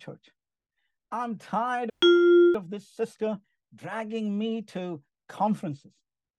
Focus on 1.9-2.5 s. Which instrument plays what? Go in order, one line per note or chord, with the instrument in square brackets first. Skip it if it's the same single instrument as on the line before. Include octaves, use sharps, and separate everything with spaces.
[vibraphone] F4